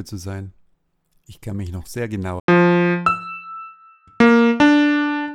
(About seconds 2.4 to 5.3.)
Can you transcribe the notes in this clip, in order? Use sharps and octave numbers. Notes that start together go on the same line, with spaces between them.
F3
E6
A#3
D4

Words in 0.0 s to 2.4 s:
zu sein. Ich kann mich noch sehr genau